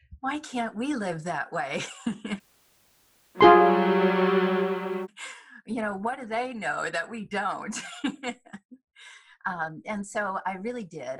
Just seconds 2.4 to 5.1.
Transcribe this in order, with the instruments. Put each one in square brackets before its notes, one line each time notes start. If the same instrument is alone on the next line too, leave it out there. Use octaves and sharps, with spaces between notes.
[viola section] F#3 G3 [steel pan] F4 G#4 C6